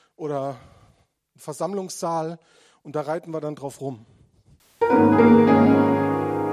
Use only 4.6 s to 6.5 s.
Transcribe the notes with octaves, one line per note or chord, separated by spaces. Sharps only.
A#4
G#2 D#3 A#3 B3 C#4 B4
G#4
A#3 A#4
G#2 D#3 G#3 A#3 C#4 G#4
C#4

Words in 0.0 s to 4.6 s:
oder einen Versammlungssaal und da reiten wir dann drauf rum.